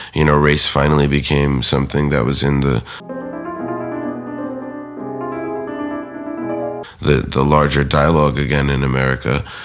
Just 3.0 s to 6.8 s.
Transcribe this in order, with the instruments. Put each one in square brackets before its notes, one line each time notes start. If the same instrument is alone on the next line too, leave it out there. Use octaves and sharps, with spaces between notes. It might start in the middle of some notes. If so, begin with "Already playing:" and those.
Already playing: [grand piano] C3 F3 G#3
C4
D4
E4
F4
B2 G#3 E4
F4
E4
D4
B3
B3
D4
C4
C4
D4
C3 G#3
F4
E4
G#4
E4
D4
D4
E4
E4
D4
E4
B2 G#3 E4
D5
F5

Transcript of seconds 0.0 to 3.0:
you know, race finally became something that was in the